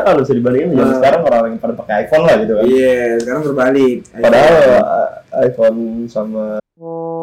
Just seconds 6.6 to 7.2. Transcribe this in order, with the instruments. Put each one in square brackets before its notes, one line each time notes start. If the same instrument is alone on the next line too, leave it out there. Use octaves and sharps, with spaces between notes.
[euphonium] E3